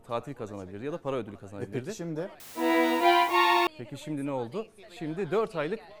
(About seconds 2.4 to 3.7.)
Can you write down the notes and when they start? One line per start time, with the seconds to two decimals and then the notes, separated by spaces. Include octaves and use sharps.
2.58 B3 E4 A#5
3.03 F4 F5 G5 B5
3.32 F4 A5 A#5 C#6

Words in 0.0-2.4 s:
Tatil kazanabilirdi ya da para ödülü kazanabilirdi. Peki şimdi?